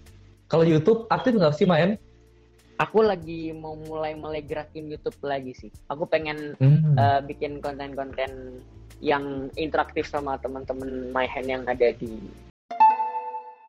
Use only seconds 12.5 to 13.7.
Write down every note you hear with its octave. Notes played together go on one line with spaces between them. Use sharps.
F5
A5
B4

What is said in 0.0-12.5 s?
Kalau YouTube aktif nggak sih main? aku lagi mau mulai mulai gerakin YouTube lagi sih aku pengen Hmm. eh, bikin konten-konten yang interaktif sama teman-teman my hand yang ada di